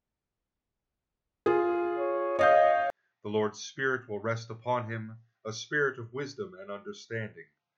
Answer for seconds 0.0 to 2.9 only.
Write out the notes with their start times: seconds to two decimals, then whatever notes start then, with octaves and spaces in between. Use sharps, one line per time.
1.46 F4 G#4
1.98 C#5
2.39 C#5 D#5 F5 G6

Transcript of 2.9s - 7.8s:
The Lord's Spirit will rest upon him, a spirit of wisdom and understanding,